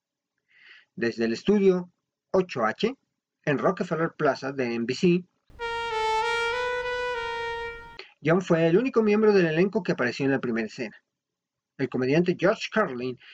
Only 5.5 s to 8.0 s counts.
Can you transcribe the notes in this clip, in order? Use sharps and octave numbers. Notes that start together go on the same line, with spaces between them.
A#4
A4
A#4
B4
B4
A#4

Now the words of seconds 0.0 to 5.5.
Desde el estudio 8H, en Rockefeller Plaza de NBC,